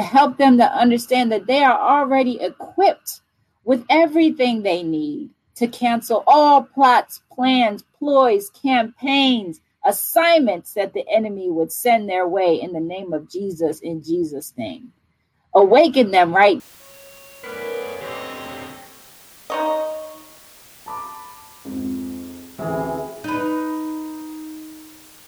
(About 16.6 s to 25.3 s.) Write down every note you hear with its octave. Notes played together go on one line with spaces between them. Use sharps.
C#5
A3 B3 C#4 A#4 B4 D5
D3 C4 G4 C#5 D#5
D#4 C#5 D#5
A5 B5 D6
F2 G#2
A1 D2 C3 E3 G#4
D#4 B4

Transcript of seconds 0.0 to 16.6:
help them to understand that they are already equipped with everything they need to cancel all plots, plans, ploys, campaigns, assignments that the enemy would send their way in the name of Jesus, in Jesus' name. Awaken them right